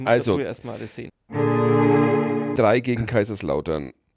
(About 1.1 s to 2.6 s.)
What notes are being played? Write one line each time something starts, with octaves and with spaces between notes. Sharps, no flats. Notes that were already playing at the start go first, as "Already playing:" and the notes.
A#2 D3 G#4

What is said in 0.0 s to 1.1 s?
muss Also, dazu erstmal alles sehen.